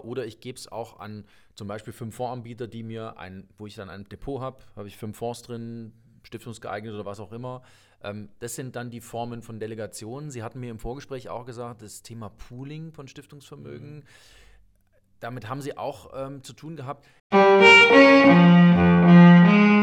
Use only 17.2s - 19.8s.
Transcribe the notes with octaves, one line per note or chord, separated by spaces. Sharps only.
G3
A#4
C#4
F3
F2
F3
G#3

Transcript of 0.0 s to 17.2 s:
oder ich gebe es auch an zum Beispiel fünf Fondsanbieter, die mir ein, wo ich dann ein Depot habe, habe ich fünf Fonds drin, stiftungsgeeignet oder was auch immer. Ähm, das sind dann die Formen von Delegationen. Sie hatten mir im Vorgespräch auch gesagt, das Thema Pooling von Stiftungsvermögen. Mhm. Damit haben Sie auch ähm, zu tun gehabt.